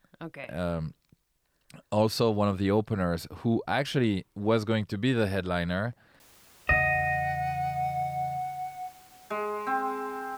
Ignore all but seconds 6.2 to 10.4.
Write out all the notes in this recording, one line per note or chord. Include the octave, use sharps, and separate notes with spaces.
E2 C#3 D#5 F#5
G#3
C4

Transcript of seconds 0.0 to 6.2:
Okay. Um, also, one of the openers who actually was going to be the headliner